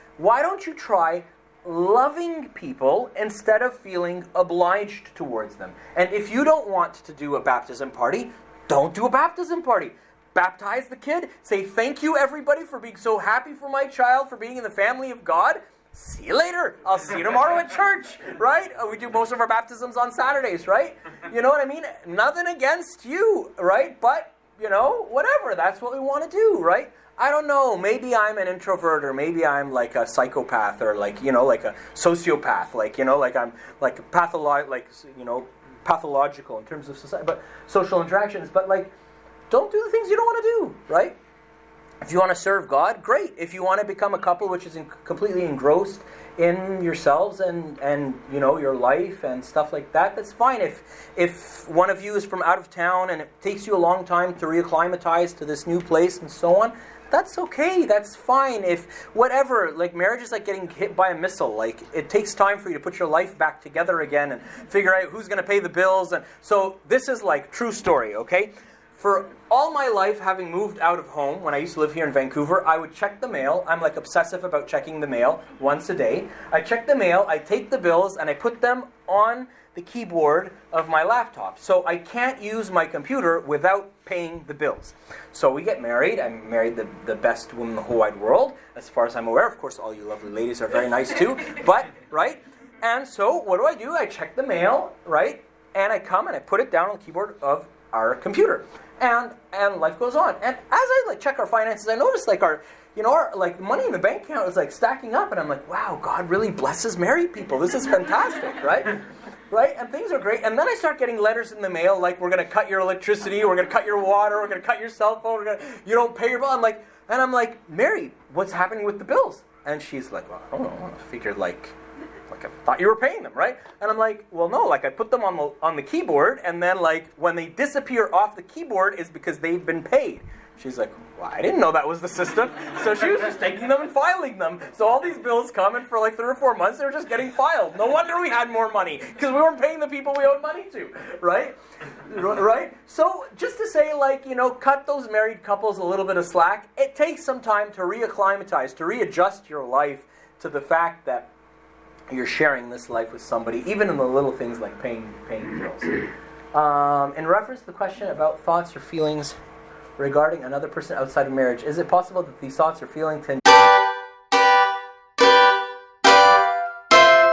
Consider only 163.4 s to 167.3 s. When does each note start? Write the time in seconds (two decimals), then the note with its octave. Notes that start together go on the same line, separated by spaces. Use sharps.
163.45 G4 B4 D5 A5
164.32 G4 B4 D5
165.18 G4 B4 D5
166.04 G4 B4 D5 F5
166.91 F4 C5 E5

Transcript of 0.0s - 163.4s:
why don't you try loving people instead of feeling obliged towards them? And if you don't want to do a baptism party, don't do a baptism party. Baptize the kid. Say thank you, everybody, for being so happy for my child, for being in the family of God see you later. I'll see you tomorrow at church, right? Uh, we do most of our baptisms on Saturdays, right? You know what I mean? Nothing against you, right? But, you know, whatever. That's what we want to do, right? I don't know. Maybe I'm an introvert, or maybe I'm like a psychopath, or like you know, like a sociopath. Like you know, like I'm like patholo- like you know, pathological in terms of society, but social interactions. But like, don't do the things you don't want to do, right? If you want to serve God, great. If you want to become a couple which is in, completely engrossed in yourselves and and you know your life and stuff like that, that's fine. If if one of you is from out of town and it takes you a long time to reacclimatize to this new place and so on, that's okay. That's fine. If whatever, like marriage is like getting hit by a missile. Like it takes time for you to put your life back together again and figure out who's going to pay the bills. And so this is like true story. Okay. For all my life, having moved out of home, when I used to live here in Vancouver, I would check the mail. I'm like obsessive about checking the mail once a day. I check the mail, I take the bills, and I put them on the keyboard of my laptop. So I can't use my computer without paying the bills. So we get married. I married the, the best woman in the whole wide world, as far as I'm aware. Of course, all you lovely ladies are very nice too. But, right? And so what do I do? I check the mail, right? And I come and I put it down on the keyboard of our computer and and life goes on. And as I like check our finances, I notice like our you know our like money in the bank account is like stacking up, and I'm like, wow, God really blesses married people. This is fantastic, right? Right? And things are great. And then I start getting letters in the mail like we're gonna cut your electricity, we're gonna cut your water, we're gonna cut your cell phone, we're gonna you don't pay your bill. I'm like, and I'm like, Mary, what's happening with the bills? And she's like, well, I don't know. I figured like like I thought you were paying them, right? And I'm like, well, no, like I put them on the on the keyboard, and then like when they disappear off the keyboard is because they've been paid. She's like, well, I didn't know that was the system. So she was just taking them and filing them. So all these bills come, and for like three or four months, they were just getting filed. No wonder we had more money because we weren't paying the people we owed money to, right? Right? So just to say, like, you know, cut those married couples a little bit of slack. It takes some time to reacclimatize, to readjust your life to the fact that you're sharing this life with somebody, even in the little things like paying paying bills. Um, in reference to the question about thoughts or feelings regarding another person outside of marriage, is it possible that these thoughts or feelings can